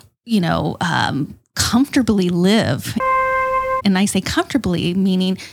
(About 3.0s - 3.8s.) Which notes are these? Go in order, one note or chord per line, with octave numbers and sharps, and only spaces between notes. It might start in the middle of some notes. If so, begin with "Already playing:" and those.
Already playing: C5
C5